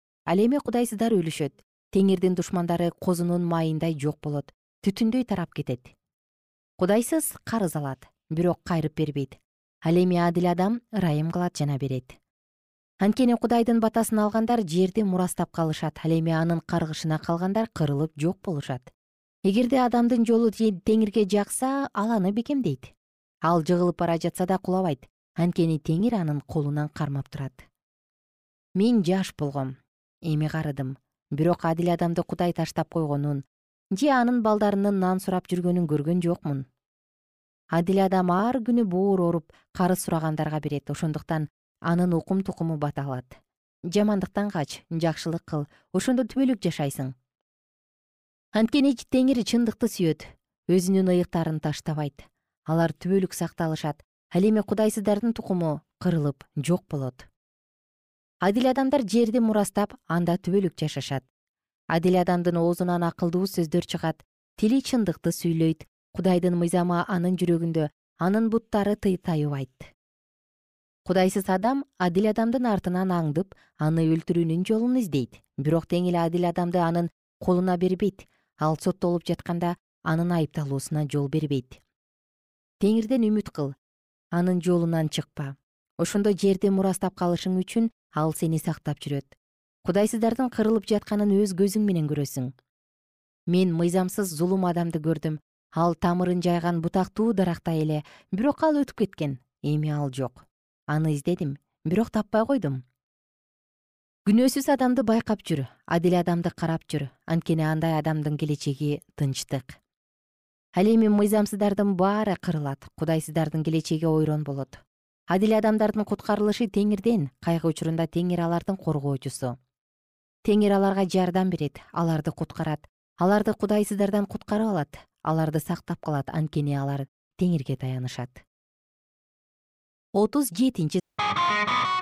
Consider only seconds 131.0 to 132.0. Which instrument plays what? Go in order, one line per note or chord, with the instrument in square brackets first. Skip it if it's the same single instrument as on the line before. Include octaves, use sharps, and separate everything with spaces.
[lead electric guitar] G2 G#4
D#3 F4
G#3
A#2 B3
F#4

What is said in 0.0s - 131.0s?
Ал эми кудайсыздар өлүшөт теңирдин душмандары козунун майындай жок болот түтүндөй тарап кетет кудайсыз карыз алат бирок кайрып бербейт. Ал эми адил адам ырайым кылат жана берет. Анткени кудайдын батасын алгандар жерди мурастап калышат ал эми анын каргышына калгандар кырылып жок болушат. Эгерде адамдын жолу теңирге жакса ал аны бекемдейт. Ал жыгылып бара жатса да кулабайт анткени теңир анын колунан кармап турат. Мен жаш болгом эми карыдым. Бирок адил адамды кудай таштап койгонун же анын балдарынын нан сурап жүргөнүн көргөн жокмун. Адил адам ар күнү боор ооруп карыз сурагандарга берет. Ошондуктан анын укум тукуму бата алат. Жамандыктан кач жакшылык кыл. Ошондо түбөлүк жашайсың. Анткени теңир чындыкты сүйөт өзүнүн ыйыктарын таштабайт. Алар түбөлүк сакталышат. Ал эми кудайсыздардын тукуму кырылып жок болот. Адил адамдар жерди мурастап анда түбөлүк жашашат адил адамдын оозунан акылдуу сөздөр чыгат. Тили чындыкты сүйлөйт. Кудайдын мыйзамы анын жүрөгүндө анын буттары тайыбайт кудайсыз адам адил адамдын артынан аңдып аны өлтүрүүнүн жолун издейт. Бирок тең эле адил адамды анын колуна бербейт. Ал соттолуп жатканда анын айыпталуусуна жол бербейт. Теңирден үмүт кыл. Анын жолунан чыкпа. Ошондо жерди мурастап калышың үчүн ал сени сактап жүрөт кудайсыздардын кырылып жатканын өз көзүң менен көрөсүң. Мен мыйзамсыз зулум адамды көрдүм. Ал тамырын жайган бутактуу дарактай эле. Бирок ал өтүп кеткен. Эми ал жок. Аны издедим. Бирок таппай койдум. Күнөөсүз адамды байкап жүр. Адил адамды карап жүр. Анткени андай адамдын келечеги тынчтык. Ал эми мыйзамсыздардын баары кырылат. Кудайсыздардын келечеги ойрон болот. Адил адамдардын куткарылышы теңирден кайгы учурунда теңир алардын коргоочусу теңир аларга жардам берет аларды куткарат. Аларды кудайсыздардан куткарып алат. Аларды сактап калат. Анткени алар теңирге таянышат. Отуз жетинчи